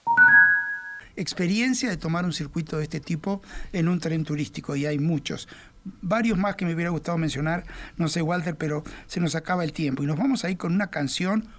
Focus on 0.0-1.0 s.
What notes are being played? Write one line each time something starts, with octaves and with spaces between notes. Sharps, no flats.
A#5
F#6
G#6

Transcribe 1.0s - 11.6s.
experiencia de tomar un circuito de este tipo en un tren turístico y hay muchos. Varios más que me hubiera gustado mencionar, no sé, Walter, pero se nos acaba el tiempo y nos vamos a con una canción,